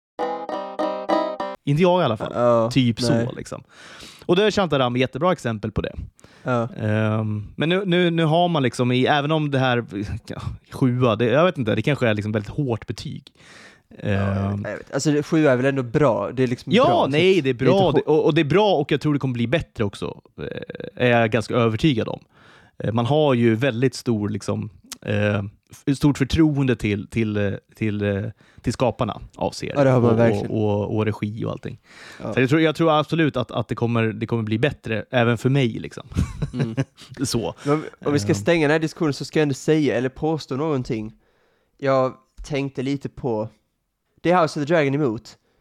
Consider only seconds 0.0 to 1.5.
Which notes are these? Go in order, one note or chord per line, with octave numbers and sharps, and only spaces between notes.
E3 G#3 C4
G3 C4 D#4
G3 C4 D#4
G3 C4 D#4 E4
G3 C4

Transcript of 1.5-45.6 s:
Inte jag i alla fall. Ja, typ nej. så. Liksom. Och det är Shantaram jättebra exempel på det. Ja. Ehm, men nu, nu, nu har man liksom, i, även om det här, ja, sjua, det, jag vet inte, det kanske är liksom väldigt hårt betyg. Jag vet. Alltså det- sju är väl ändå bra? Det är liksom Ja, bra, nej, det är bra. Det, och, och det är bra och jag tror det kommer bli bättre också. eh, är jag ganska övertygad om. Eh, man har ju väldigt stor, liksom, eh, stort förtroende till, till, eh, till, eh, till skaparna av serien. Ja, och, och, och, regi och allting. Ja. Så jag, tror, jag tror absolut att, att det, kommer, det kommer bli bättre, även för mig. Liksom. Mm. så. Men Om, vi ska Ehm. stänga den här diskussionen så ska jag ändå säga, eller påstå någonting. Jag tänkte lite på, det är House of the Dragon emot.